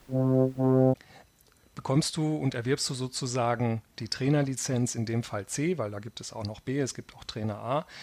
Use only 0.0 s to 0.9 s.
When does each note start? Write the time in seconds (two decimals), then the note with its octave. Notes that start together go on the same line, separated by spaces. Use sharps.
0.11 C3
0.58 C3